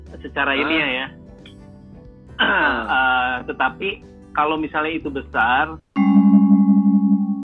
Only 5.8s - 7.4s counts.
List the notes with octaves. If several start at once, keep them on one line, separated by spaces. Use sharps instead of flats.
G3 G#3 C#4